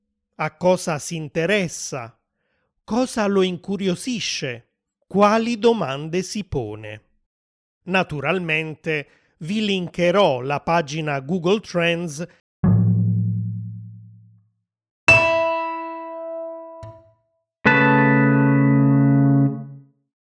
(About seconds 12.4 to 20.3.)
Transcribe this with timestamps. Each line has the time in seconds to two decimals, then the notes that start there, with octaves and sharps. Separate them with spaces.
12.64 A2 F3 F#3
15.08 E4 E7
17.66 C#3 A3 B4 A5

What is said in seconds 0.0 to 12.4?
a cosa si interessa, cosa lo incuriosisce, quali domande si pone. Naturalmente vi linkerò la pagina Google Trends